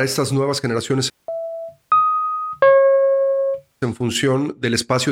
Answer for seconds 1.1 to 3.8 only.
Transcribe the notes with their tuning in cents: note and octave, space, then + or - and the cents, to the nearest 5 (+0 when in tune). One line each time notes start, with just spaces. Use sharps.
E5 +5
D#6 +10
C#5 -30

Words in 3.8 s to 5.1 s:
en función del espacio